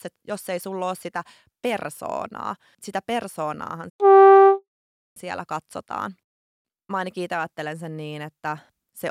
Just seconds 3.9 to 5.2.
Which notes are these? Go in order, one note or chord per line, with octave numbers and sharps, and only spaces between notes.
G4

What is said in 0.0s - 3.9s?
et, jos ei sulla ole sitä persoonaa. Sitä persoonaahan